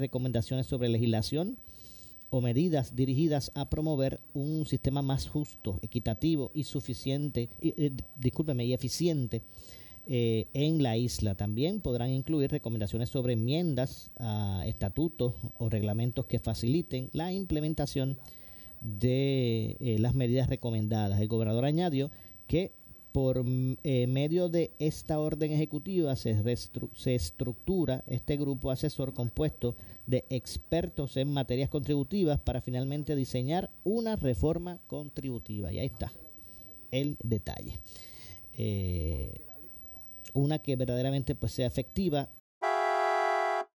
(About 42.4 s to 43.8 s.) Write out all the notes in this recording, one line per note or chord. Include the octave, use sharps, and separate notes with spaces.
F#4 G#4 E5 F5 G5 B5